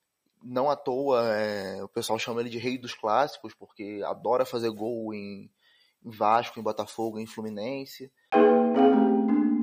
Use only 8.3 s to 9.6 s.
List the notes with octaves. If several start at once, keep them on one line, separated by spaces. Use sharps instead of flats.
A#3 D#4 G#4 B4 E5 G5
C4 G#4 F5 G5
A3 C#4 G4
A#3 D4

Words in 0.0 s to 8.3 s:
Não à toa é, o pessoal chama ele de rei dos clássicos, porque adora fazer gol em, em Vasco, em Botafogo, em Fluminense.